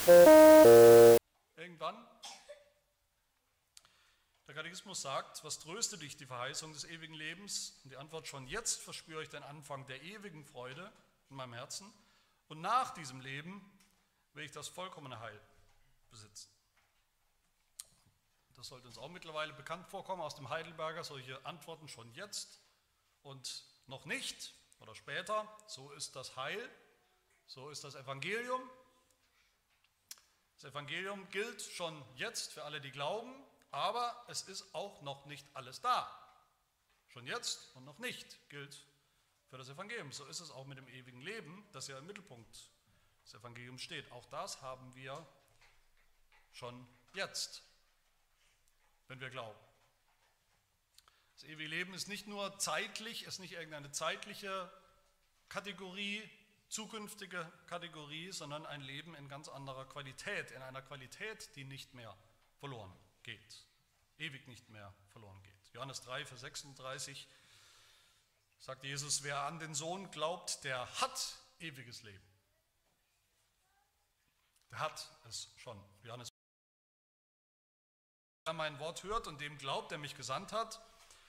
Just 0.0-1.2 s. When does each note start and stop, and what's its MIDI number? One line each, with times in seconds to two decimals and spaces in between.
0.08 0.21 53
0.26 0.63 63
0.64 1.15 46